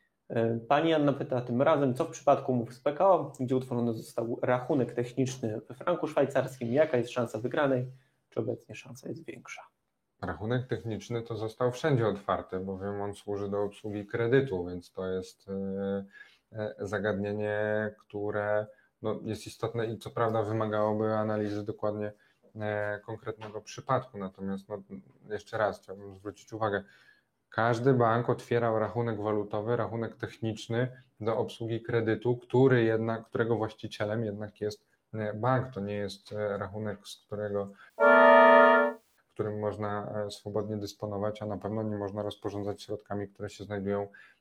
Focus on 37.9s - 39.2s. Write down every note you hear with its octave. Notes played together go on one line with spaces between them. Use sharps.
A3 B3 A#4 D5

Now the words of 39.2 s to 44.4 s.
którym można swobodnie dysponować, a na pewno nie można rozporządzać środkami, które się znajdują